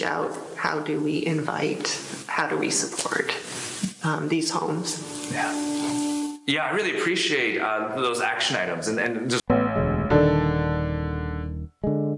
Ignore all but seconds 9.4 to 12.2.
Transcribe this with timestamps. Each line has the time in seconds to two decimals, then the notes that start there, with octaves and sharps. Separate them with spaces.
9.50 A1 B3
9.76 E1 D2 G#3
10.10 D#1 D3 D#3 A4
11.84 D3 G#3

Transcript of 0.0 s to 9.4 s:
out? How do we invite? How do we support um, these homes? Yeah. Yeah, I really appreciate uh, those action items and, and